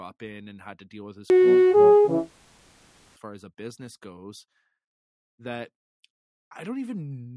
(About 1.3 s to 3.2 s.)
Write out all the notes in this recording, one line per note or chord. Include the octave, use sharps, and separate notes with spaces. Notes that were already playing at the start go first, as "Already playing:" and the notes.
Already playing: F#4
B2 F#3
A2 F#3 G#4
C#3 E3